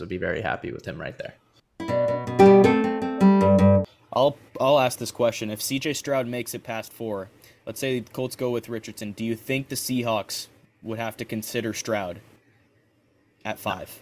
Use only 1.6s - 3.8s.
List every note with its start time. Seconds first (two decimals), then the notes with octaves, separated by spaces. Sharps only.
1.80 E4
1.88 B2 D4
2.08 B2
2.27 B2
2.39 G3 G4
2.46 B2
2.64 A3 C4 A4
2.84 C4
3.02 C4
3.21 G3
3.41 G2
3.59 G2